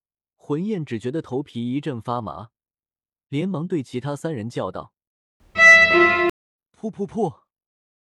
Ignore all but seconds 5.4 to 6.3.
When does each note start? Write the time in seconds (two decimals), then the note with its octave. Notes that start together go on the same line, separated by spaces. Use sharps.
5.57 E5
5.93 F4